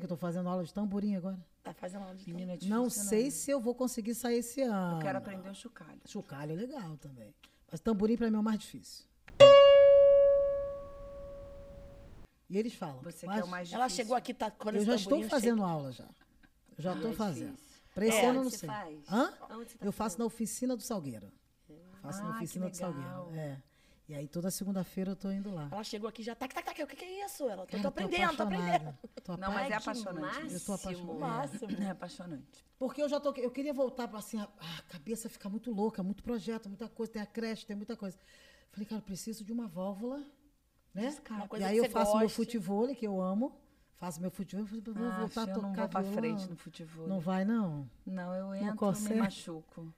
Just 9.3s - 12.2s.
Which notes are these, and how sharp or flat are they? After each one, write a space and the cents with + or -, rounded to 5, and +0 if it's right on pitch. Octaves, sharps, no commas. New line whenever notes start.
C#5 +20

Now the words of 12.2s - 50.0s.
E eles falam. Você mas é o mais difícil. Ela chegou aqui, tá com Eu já estou fazendo aula já. Eu já estou é fazendo. Pra esse É, ano eu não sei. faz? Hã? Onde você tá eu faço na oficina do Salgueiro. Faço na Ah, que oficina do legal. Salgueiro. É. E aí toda segunda-feira eu tô indo lá. Ela chegou aqui já, tac, tac, tac, o que, que é isso? Ela, tô, Cara, tô aprendendo, tô aprendendo. Tô Não, mas é apa- apaixonante. Eu tô apaixonada. Máximo. É apaixonante. Porque eu já tô. Eu queria voltar para assim, a, a cabeça ficar muito louca, muito projeto, muita coisa, tem a creche, tem muita coisa. Falei, cara, eu preciso de uma válvula, né? E aí eu faço meu goste. futebol, que eu amo. Faço meu futebol, vou Ah, voltar a eu tocar não vou pra frente no futebol. Não vai, não? Não, eu entro e me machuco.